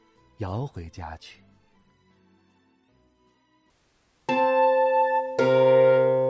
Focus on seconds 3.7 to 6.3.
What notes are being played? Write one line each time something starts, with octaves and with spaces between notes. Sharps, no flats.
C4 A5
C3 A#4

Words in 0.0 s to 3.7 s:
摇回家去。